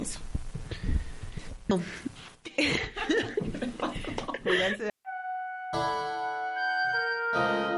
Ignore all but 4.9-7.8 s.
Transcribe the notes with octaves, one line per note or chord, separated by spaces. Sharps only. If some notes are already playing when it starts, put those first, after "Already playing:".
F#5
D4 E4 A4
G6
A#4
C#2 F3 A3 D#5